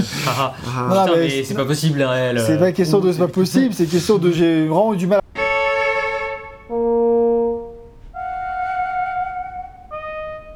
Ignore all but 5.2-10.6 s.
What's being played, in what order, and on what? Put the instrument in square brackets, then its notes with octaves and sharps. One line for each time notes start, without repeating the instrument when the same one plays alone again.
[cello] A4 C#5
[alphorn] A#3
[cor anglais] F5 [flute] F#5
[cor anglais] D#5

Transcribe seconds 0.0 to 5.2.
ah, ah, Ah, putain, mais mais c'est- c'est pas possible, réel. C'est pas question de c'est pas possible, c'est question de j'ai vraiment eu du mal